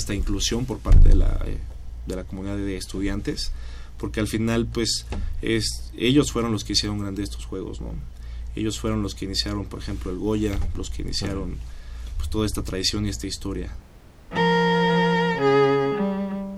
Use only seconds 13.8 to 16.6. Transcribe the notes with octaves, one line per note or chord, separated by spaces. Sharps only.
F3 A#4
C#3 G#4
G3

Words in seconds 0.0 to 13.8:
esta inclusión por parte de la, eh, de la comunidad de estudiantes porque al final pues es, ellos fueron los que hicieron grandes estos juegos, ¿no? Ellos fueron los que iniciaron, por ejemplo, el Goya, los que iniciaron pues, toda esta tradición y esta historia.